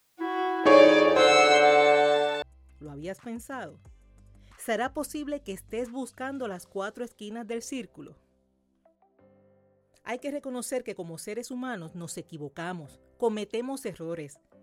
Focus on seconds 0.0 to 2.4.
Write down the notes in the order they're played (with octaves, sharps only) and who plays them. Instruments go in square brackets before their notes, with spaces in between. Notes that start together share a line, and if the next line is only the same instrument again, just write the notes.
[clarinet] E4 [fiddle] F#4
[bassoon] F2 [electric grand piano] D#4 G#4 C#5 [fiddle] D5
[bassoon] D3 [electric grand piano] C5 [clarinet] F#5 [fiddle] C6 E6
[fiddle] A5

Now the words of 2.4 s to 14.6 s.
¿Lo habías pensado? ¿Será posible que estés buscando las cuatro esquinas del círculo? Hay que reconocer que como seres humanos nos equivocamos, cometemos errores,